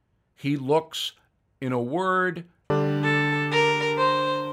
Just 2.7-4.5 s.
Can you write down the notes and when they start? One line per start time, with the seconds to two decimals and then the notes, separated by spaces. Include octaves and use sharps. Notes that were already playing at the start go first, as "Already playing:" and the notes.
Already playing: D3 G3 D4
3.03 A4
3.50 A#4
3.97 C5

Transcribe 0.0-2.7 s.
He looks, in a word,